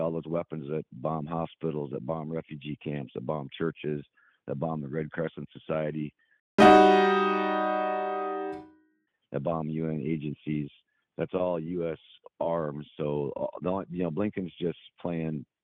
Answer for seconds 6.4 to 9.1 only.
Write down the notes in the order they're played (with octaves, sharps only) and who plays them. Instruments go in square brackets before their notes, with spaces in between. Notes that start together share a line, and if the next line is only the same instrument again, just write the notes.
[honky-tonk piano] G3 D#4 F#4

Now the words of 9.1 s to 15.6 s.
that bomb UN agencies that's all U.S. arms. So uh, you know, Blinken's just playing,